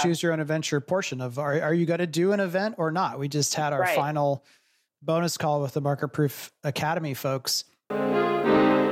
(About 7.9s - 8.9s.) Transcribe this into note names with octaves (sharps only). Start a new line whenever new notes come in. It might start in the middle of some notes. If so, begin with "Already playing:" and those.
Already playing: D3 G#3 C4
F4 G#4
D3 G#3 C4 D#4 G4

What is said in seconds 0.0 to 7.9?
choose your own adventure portion of are, are you going to do an event or not? We just had our Right. final bonus call with the Market Proof Academy folks